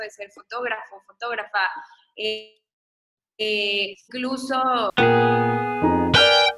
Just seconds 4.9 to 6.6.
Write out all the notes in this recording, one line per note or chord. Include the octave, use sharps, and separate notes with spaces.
A#2 B3 G#4 A#4 G5
F2 D#4 A#5
A#4 B4 D5 G5 G#5 F6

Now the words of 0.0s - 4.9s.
de ser fotógrafo, fotógrafa, eh, eh, incluso,